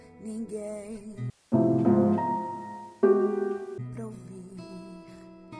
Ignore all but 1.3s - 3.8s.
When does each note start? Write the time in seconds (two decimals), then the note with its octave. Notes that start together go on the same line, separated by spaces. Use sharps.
1.52 A2 C3 E3 F3
1.85 G#2 F3
2.18 A#5
3.03 G#3 F#4 G4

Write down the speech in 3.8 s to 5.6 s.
pra ouvir.